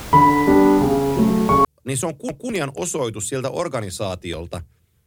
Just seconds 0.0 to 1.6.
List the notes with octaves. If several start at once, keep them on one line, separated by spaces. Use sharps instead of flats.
D3 B5
G3 B3 D4
C#3
F#3 A3
C#3 C#6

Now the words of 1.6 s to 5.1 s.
niin se on kunnian osoitus sieltä organisaatiolta